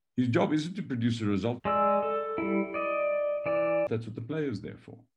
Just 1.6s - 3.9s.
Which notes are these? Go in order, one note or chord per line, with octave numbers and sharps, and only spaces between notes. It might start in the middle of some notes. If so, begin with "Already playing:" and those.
G#3 D5 E6
A4
G3 E4
D5 D#5
E3 D5